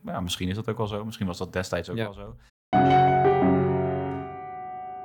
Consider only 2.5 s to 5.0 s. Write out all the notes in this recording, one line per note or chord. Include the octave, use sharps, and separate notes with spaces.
F#2 C#3 F#3 F#5
F#5
F#5
G4
F#2 C#3 F#3